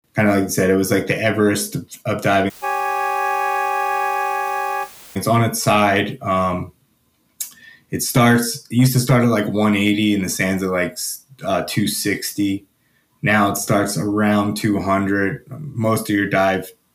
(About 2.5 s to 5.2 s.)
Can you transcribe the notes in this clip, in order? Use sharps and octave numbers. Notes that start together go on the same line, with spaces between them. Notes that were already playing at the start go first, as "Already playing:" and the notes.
G4 C#5 G#5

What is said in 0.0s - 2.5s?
kind of like I said, it was like the Everest of, diving.